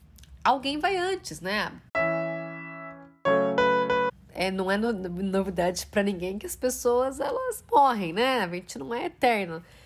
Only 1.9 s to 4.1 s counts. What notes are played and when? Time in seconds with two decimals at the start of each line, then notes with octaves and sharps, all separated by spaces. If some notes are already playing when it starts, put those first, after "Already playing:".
1.95 E3 C#4 E5
3.25 C#3 F#3 A3 C#4 C#5
3.58 B4
3.90 B4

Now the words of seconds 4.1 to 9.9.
É, não é no, novidade para ninguém que as pessoas elas morrem, né? A gente não é eterno.